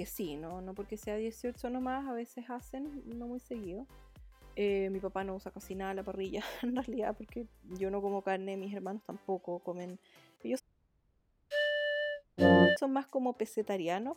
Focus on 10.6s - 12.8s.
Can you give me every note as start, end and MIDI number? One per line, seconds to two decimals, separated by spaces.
11.51 12.13 74
12.39 12.64 42
12.39 12.64 53
12.39 12.73 74